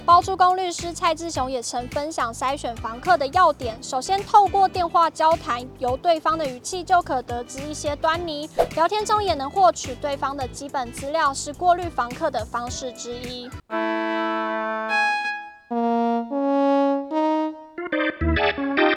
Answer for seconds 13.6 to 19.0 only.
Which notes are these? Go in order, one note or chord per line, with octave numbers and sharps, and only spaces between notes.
A3 E4
G#5
A#3
C#4
D#4
F4
D#4 C5 D5
D#2 E4
G#4 D5 E5 F#5 G#5 A5
C#4
D#4 F4 G4 D#5 G5 A5